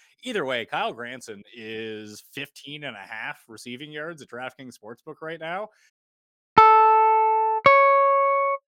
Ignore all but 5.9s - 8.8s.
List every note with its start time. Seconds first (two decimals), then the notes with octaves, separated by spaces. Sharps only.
6.58 A4
7.66 C#5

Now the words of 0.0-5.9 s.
Either way, Kylen Granson is 15 and a half receiving yards at DraftKings Sportsbook right now.